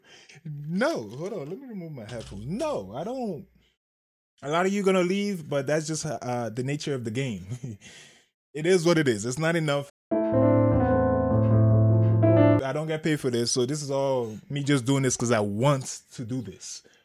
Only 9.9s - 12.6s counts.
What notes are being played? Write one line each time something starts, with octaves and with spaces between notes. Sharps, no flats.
A3 E4
A2 C4
D4
A2
E2 C4
B3
A3 C4
A3
A2
A2
A2
F3
F3
E4
F3
D4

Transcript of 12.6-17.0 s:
I don't get paid for this, so this is all me just doing this because I want to do this.